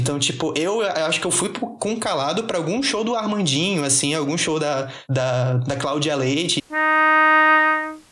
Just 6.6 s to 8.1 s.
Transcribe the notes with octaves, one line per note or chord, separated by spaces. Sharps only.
D#4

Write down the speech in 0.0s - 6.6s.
Então, tipo, eu, eu acho que eu fui com calado pra algum show do Armandinho, assim, algum show da, da, da Cláudia Leite.